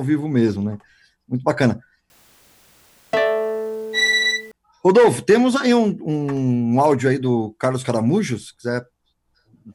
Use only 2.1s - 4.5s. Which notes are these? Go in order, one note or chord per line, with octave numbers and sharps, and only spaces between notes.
A3 D5 E5
B6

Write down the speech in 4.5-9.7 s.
Rodolfo, temos aí um, um áudio aí do Carlos Caramujo, se quiser, não